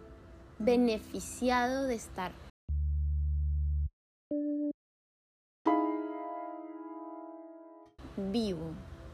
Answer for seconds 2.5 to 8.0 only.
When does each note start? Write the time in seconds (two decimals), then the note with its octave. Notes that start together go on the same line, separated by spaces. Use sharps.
2.69 D2
4.31 D4
5.66 D#4 E4 G#4 F5 B5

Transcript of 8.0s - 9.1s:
vivo,